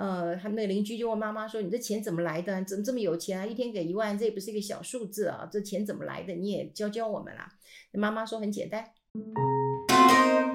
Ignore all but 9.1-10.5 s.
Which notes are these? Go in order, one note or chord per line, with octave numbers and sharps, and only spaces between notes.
A3
C3 G#4 A#5
A3 B3 C4 F4 F#4
D#4 A#4 C5